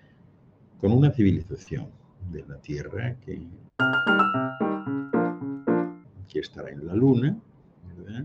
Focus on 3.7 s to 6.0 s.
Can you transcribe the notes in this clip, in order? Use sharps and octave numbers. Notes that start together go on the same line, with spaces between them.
C3 F6
F6
D#3 G3 F6
E6
C3
D#3 G3
C#3
F3 A#3 D4 F4
C#3
F3 A#3 D4 F4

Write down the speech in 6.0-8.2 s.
estará en la Luna,